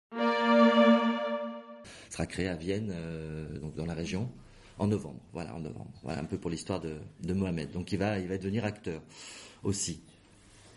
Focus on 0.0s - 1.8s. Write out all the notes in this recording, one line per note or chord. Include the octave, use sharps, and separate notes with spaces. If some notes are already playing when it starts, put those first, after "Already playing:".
A#3 D5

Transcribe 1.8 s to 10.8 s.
Il sera créé à Vienne, donc dans la région, en novembre. Voilà, en novembre. Voilà un peu pour l'histoire de, de Mohamed. Donc il va il va devenir acteur aussi.